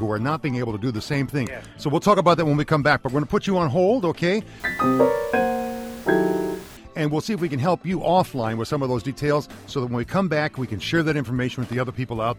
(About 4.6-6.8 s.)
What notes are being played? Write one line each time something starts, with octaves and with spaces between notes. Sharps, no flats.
A6 B6
C3 C4 D#6
A#4 B4 C#5 D5
A#3 C5 F#5 G#6 D#7
D#3 F#3 E4 G4 A4 G#6